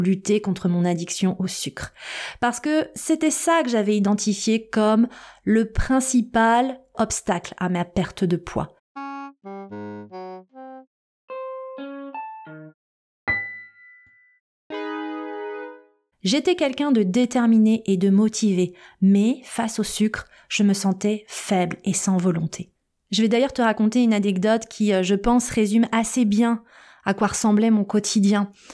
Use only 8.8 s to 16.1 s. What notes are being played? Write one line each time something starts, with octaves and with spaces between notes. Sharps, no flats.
C#4
G3
G#2
F#3
C4
C5
C#4
A5
D#3
B6
D#4 G#4 B4